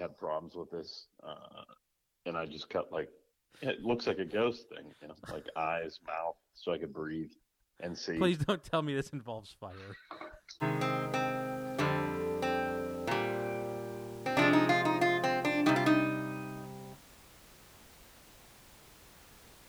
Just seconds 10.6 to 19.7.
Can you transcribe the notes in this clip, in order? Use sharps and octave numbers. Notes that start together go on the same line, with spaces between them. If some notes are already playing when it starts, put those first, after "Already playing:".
Already playing: C3 D#3 G#3
C4
C4
F2 D3 G3
C4
A#2 G3
C4
C3 F3 G#3 D4
D#4
F4
D#4
F4
C4
D4
C3 G3 D#4
F4
D#4